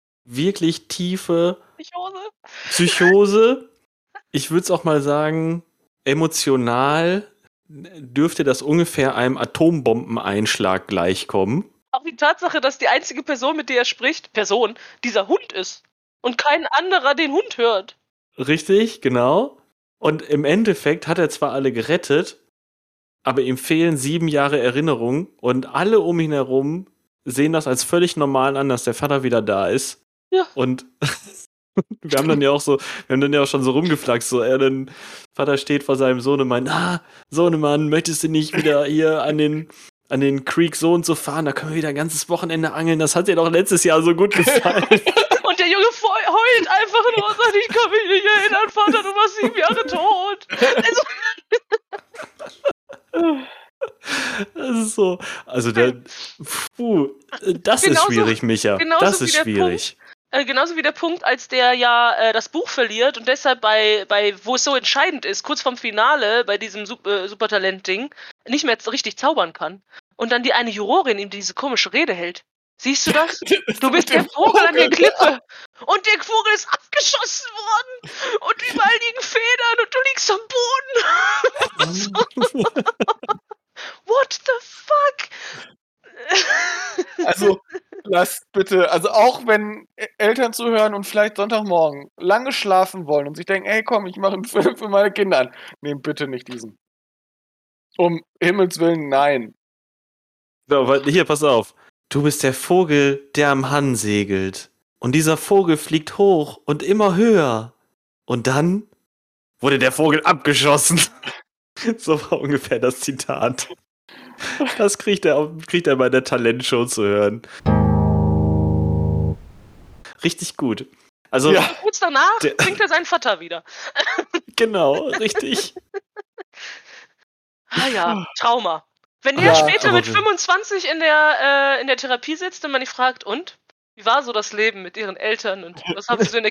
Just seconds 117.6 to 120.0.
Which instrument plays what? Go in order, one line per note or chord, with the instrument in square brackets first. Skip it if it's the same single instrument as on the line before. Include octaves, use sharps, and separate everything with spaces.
[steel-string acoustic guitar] D#2 G#2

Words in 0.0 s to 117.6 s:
wirklich tiefe Psychose. Psychose, ich würde es auch mal sagen, emotional dürfte das ungefähr einem Atombombeneinschlag gleichkommen. Auch die Tatsache, dass die einzige Person, mit der er spricht, Person, dieser Hund ist. Und kein anderer den Hund hört. Richtig, genau. Und im Endeffekt hat er zwar alle gerettet, aber ihm fehlen sieben Jahre Erinnerung und alle um ihn herum sehen das als völlig normal an, dass der Vater wieder da ist. Ja. Und wir haben dann ja auch so, wir haben dann ja auch schon so rumgeflaxt, so er dann Vater steht vor seinem Sohn und meint, ah, Sohnemann, möchtest du nicht wieder hier an den an den Creek so und so fahren, da können wir wieder ein ganzes Wochenende angeln. Das hat dir doch letztes Jahr so gut gefallen. Und der Junge feu- heult einfach nur und sagt, ich kann mich nicht erinnern, Vater, du warst sieben Jahre tot. Also, Das ist so. Also, der, puh, das Genauso- ist schwierig, Micha. genauso Das wie ist der schwierig. äh, genauso wie der Punkt, als der ja äh, das Buch verliert und deshalb bei, bei, wo es so entscheidend ist, kurz vorm Finale, bei diesem Sup äh, Supertalent-Ding, nicht mehr richtig zaubern kann. Und dann die eine Jurorin ihm diese komische Rede hält. Siehst du das? Du bist der Vogel an der Klippe. Und der Vogel ist abgeschossen worden. Und überall liegen Federn und du liegst am Boden. What the fuck? also lasst bitte, also auch wenn Eltern zuhören und vielleicht Sonntagmorgen lange schlafen wollen und sich denken, ey komm, ich mache einen Film für meine Kinder an, nehmt bitte nicht diesen. Um Himmels Willen, nein. So, aber hier, pass auf. Du bist der Vogel, der am Hahn segelt. Und dieser Vogel fliegt hoch und immer höher. Und dann wurde der Vogel abgeschossen. so war ungefähr das Zitat. Das kriegt er, kriegt er bei der Talentshow zu hören.